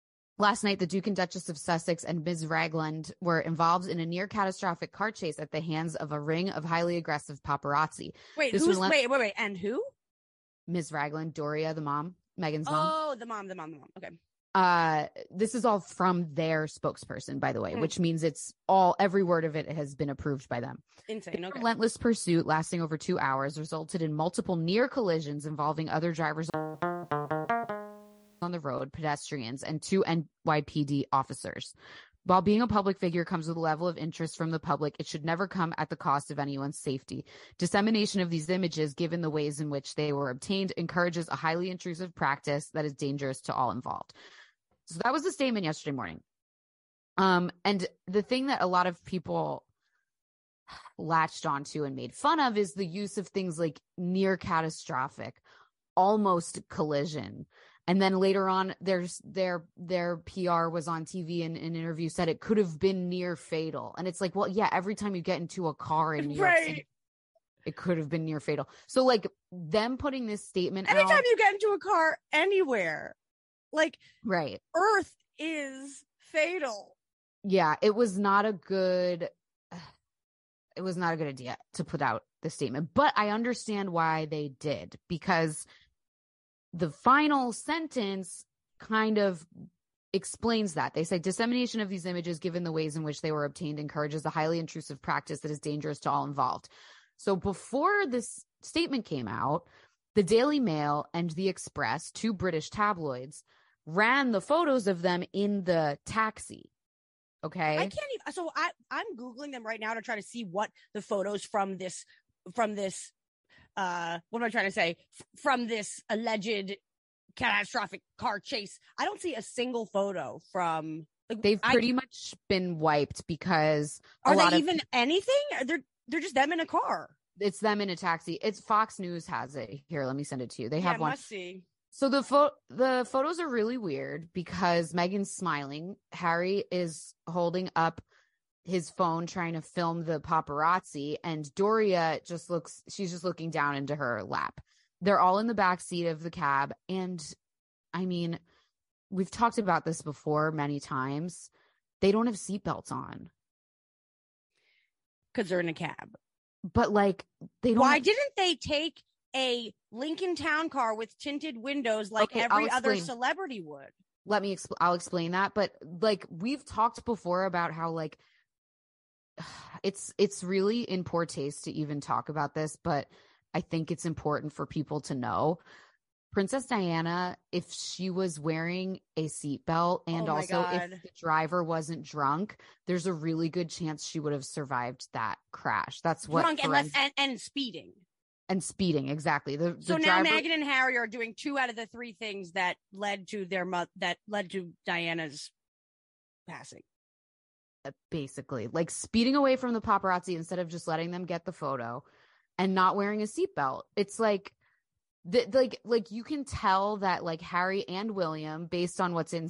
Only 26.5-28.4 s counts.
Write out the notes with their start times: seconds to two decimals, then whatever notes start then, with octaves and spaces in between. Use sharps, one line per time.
26.54 D#3
26.82 F3
27.11 D3
27.31 D#3
27.49 A#3
27.69 G#3